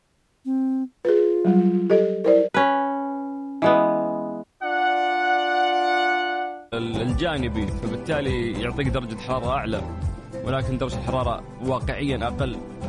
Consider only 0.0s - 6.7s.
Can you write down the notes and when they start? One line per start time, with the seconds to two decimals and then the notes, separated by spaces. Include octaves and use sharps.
0.45 C4
1.05 F4 G#4 B4
1.45 F#3 G3
1.90 G4 A4 D#5
2.24 E4 A#4 C5 D5
2.54 C#4 B4
3.62 E3 G#3 B3
4.63 D4 F4 D5 F#5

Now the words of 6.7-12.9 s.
الجانبي فبالتالي يعطيك درجة حرارة أعلى ولكن درجة الحراره واقعيا أقل.